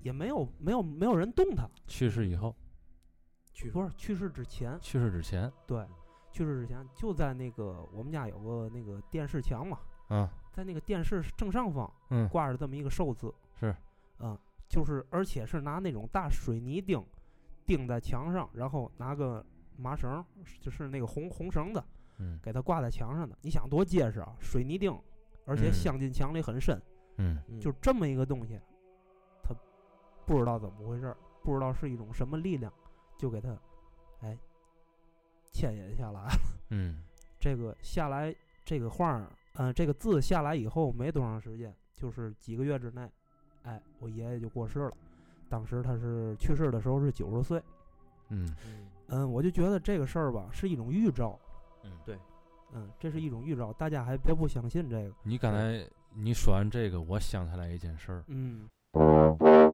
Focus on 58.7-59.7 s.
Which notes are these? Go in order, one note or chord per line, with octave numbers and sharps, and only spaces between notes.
D#2
D#2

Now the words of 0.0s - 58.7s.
也没有没有没有人动它，去世以后，去不是去世之前，去世之前，对，去世之前就在那个我们家有个那个电视墙嘛，啊，在那个电视正上方嗯，挂着这么一个寿字，是，嗯，就是而且是拿那种大水泥钉钉在墙上，然后拿个麻绳，就是那个红红绳子嗯给它挂在墙上的。你想多结实啊，水泥钉，而且嗯镶进墙里很深，嗯嗯就这么一个东西，它不知道怎么回事，不知道是一种什么力量，就给它哎牵引下来了。嗯这个下来这个画儿，嗯、这个字下来以后没多长时间，就是几个月之内，哎，我爷爷就过世了。当时他是去世的时候是九十岁，嗯。嗯嗯，我就觉得这个事儿吧是一种预兆，嗯，对。嗯，这是一种预兆，大家还别不相信这个，你刚才。你说完这个，我想起来一件事儿，嗯。